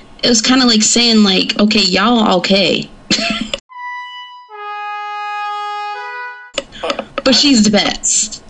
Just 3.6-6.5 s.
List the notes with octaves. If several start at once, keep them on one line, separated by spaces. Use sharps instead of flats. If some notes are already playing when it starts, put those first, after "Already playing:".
B5
G#4
B4